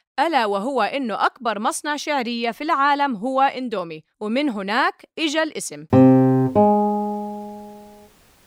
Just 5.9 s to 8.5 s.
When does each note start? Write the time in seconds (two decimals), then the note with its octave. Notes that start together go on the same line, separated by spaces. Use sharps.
5.93 C3
6.55 G#3